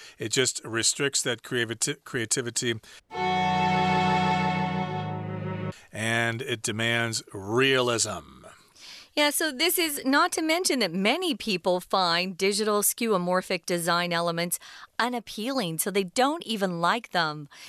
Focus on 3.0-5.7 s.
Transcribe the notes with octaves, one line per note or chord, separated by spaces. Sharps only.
F#2 D#3 F#3 F#4 A4
G#2 D#3 F#3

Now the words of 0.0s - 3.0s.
It just restricts that creativity